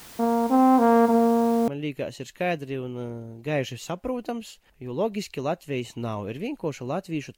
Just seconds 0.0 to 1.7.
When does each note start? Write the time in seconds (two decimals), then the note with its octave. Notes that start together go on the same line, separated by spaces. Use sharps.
0.19 A#3
0.50 C4
0.79 A#3
1.09 A#3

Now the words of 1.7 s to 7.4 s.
man liekas ir skaidri un uh, gaiši saprotams, jo loģiski Latvijas nav, ir vienkārši latviešu